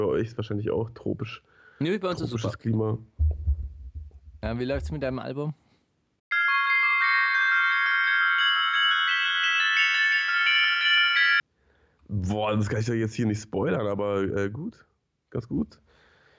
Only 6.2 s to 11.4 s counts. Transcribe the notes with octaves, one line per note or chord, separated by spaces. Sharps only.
F6 G#6 C7
C#6
F6 G#6 C7
D6
G6 A#6 C#7
D6
G6 A#6 C#7
F6
G#6 C#7
F6
G#6 C#7
E6
G#6 C#7 F#7
E6
G#6 C#7 F#7
F#6
B6 E7 G7
F#6
B6 E7 G7
A6
C#7 F7
A6
C#7 F7
F6
A6 D7 F#7
F6
A6 D7 F#7
F6
G#6 B6 D7